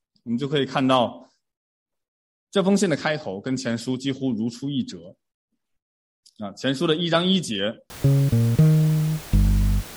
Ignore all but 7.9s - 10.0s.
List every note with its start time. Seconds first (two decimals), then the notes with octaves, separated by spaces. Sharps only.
8.04 C#3
8.32 A#2
8.59 D#3
9.33 G1